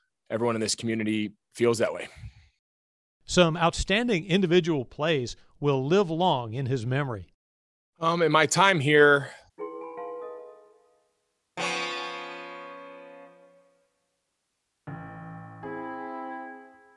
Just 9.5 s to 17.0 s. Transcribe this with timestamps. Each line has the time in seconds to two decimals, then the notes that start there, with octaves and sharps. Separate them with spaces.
9.58 D#4 E4 G#4 B4 G5 C6
9.81 G#5 B5
9.97 B4 F5 G#5 A5 C6
10.22 A4 D#5 D#6
11.57 F3 B3 C#4
14.87 A1
15.63 C4 E4 G#4